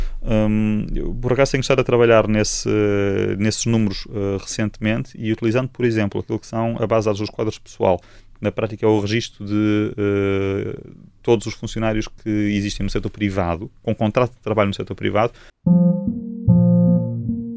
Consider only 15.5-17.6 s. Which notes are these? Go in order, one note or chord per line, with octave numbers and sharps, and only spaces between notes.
F3 G3
A#3
A#2 F3
A#3
A#3